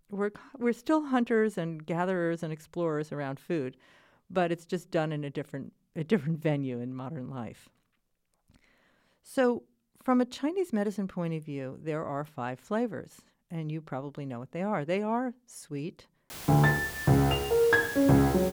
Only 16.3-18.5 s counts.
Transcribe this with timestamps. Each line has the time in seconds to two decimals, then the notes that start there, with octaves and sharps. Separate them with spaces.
16.48 D2
16.64 A6
17.07 C#2
17.31 F7
17.51 A#4
17.73 G#6
17.96 C#4
18.09 C#2
18.34 F#3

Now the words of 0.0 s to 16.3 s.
We're, we're still hunters and gatherers and explorers around food, but it's just done in a different, a different venue in modern life. So, from a Chinese medicine point of view, there are five flavors, and you probably know what they are. They are sweet,